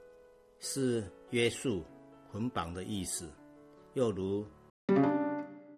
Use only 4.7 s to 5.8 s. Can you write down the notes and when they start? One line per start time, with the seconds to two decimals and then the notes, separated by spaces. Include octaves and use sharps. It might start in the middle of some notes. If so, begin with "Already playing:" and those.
4.89 G3
4.96 C#3
5.03 D4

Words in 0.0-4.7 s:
是约束、捆绑的意思，又如